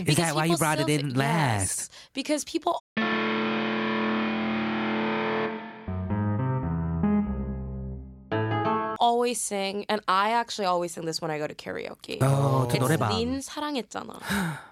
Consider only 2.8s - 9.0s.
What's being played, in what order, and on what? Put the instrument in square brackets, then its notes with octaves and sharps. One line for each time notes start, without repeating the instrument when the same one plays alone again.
[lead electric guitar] A3 F4
[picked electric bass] F#2
G#2
C3
E2
G#3
C2
[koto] A2
G#4
A3